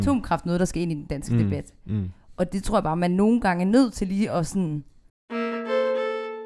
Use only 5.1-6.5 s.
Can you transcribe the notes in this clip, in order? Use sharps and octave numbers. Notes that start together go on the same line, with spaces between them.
A#3 E5
A4 C5
A4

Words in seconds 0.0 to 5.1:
atomkraft noget, der skal ind i den danske mm. debat? Mm. Og det tror jeg bare, man nogle gange er nødt til lige at sådan